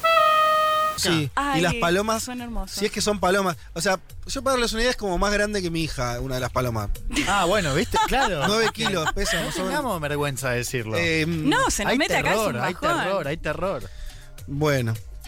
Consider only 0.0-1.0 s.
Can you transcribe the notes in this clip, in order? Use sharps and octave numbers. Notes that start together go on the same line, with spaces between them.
E5
D#5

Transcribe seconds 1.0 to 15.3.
Sí. Ay, y las palomas. son hermosos. Si es que son palomas. O sea, yo para darles una idea es como más grande que mi hija, una de las palomas. Ah, bueno, ¿viste? Claro. 9 kilos pesan. No tengamos vergüenza de decirlo. Eh, No, se nos hay mete acá terror, un hay terror, hay terror. Bueno.